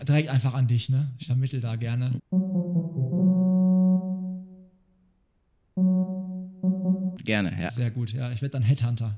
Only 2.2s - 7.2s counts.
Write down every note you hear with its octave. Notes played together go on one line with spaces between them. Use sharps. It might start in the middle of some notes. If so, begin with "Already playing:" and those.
F#3
F3
E3
C3
F3
F#3
F#3
F#3
F#3